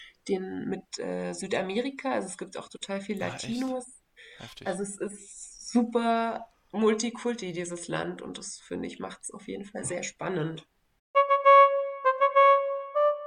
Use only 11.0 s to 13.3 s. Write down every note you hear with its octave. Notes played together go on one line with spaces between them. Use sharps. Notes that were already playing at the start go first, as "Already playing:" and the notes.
C#5
C#5
C#5
C5
C#5
C#5
D5